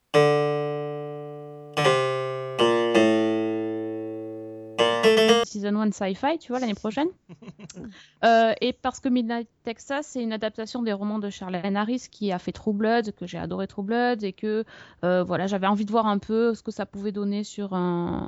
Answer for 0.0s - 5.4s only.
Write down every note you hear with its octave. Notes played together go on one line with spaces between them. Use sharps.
D3
D3
C3
A#2
A2
A#2
A3
A3
A#3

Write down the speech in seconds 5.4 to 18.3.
season 1 sci-fi tu vois l'année prochaine. Euh, et parce que Midnight Texas c'est une adaptation des romans de Charlene Harris qui a fait True Blood que j'ai adoré True Blood et que euh, voilà j'avais envie de voir un peu ce que ça pouvait donner sur un,